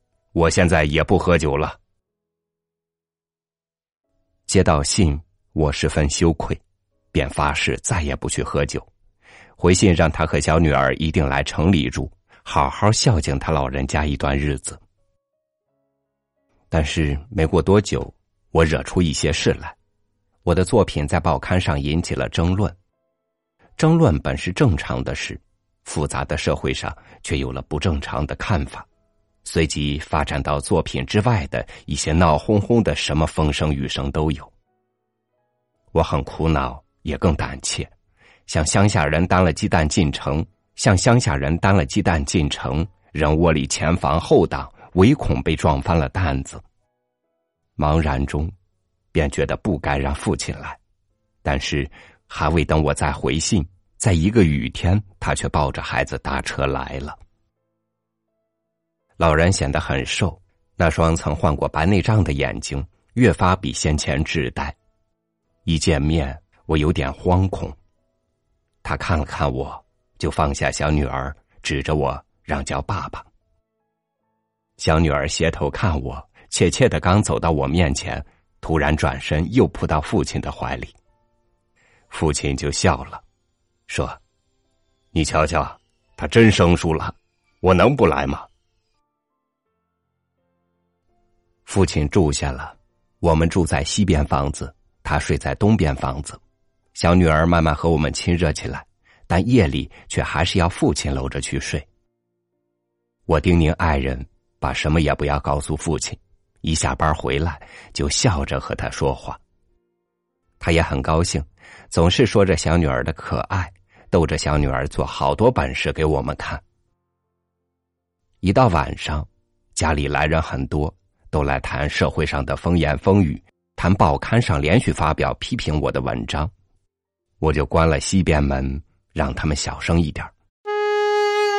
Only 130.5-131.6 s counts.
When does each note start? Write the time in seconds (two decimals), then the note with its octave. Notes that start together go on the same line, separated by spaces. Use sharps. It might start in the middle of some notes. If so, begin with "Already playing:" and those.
130.67 G#4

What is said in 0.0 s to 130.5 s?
我现在也不喝酒了。接到信，我十分羞愧，便发誓再也不去喝酒。回信让他和小女儿一定来城里住。好好孝敬他老人家一段日子，但是没过多久，我惹出一些事来。我的作品在报刊上引起了争论，争论本是正常的事，复杂的社会上却有了不正常的看法，随即发展到作品之外的一些闹哄哄的什么风声雨声都有。我很苦恼，也更胆怯，像乡下人担了鸡蛋进城。向乡下人担了鸡蛋进城，人窝里前防后挡，唯恐被撞翻了担子。茫然中，便觉得不该让父亲来，但是还未等我再回信，在一个雨天，他却抱着孩子搭车来了。老人显得很瘦，那双曾患过白内障的眼睛越发比先前稚呆。一见面，我有点惶恐。他看了看我。就放下小女儿，指着我让叫爸爸。小女儿斜头看我，怯怯的刚走到我面前，突然转身又扑到父亲的怀里。父亲就笑了，说：“你瞧瞧，他真生疏了，我能不来吗？”父亲住下了，我们住在西边房子，他睡在东边房子。小女儿慢慢和我们亲热起来。但夜里却还是要父亲搂着去睡。我叮咛爱人把什么也不要告诉父亲，一下班回来就笑着和他说话。他也很高兴，总是说着小女儿的可爱，逗着小女儿做好多本事给我们看。一到晚上，家里来人很多，都来谈社会上的风言风语，谈报刊上连续发表批评我的文章，我就关了西边门。让他们小声一点。